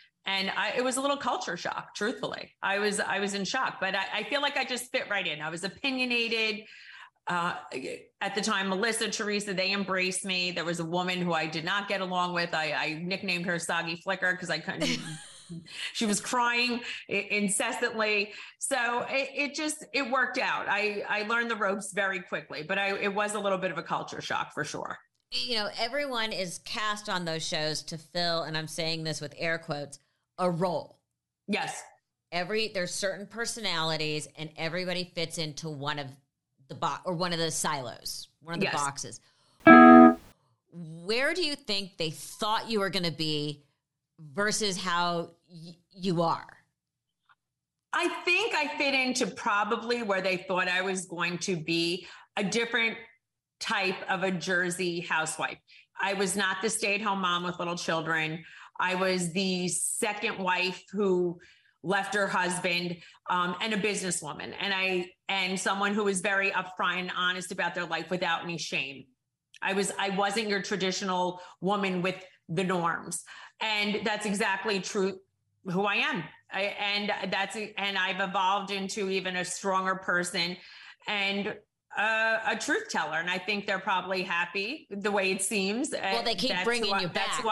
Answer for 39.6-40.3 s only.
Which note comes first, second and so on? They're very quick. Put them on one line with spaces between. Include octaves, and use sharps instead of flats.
E4 B3 G#4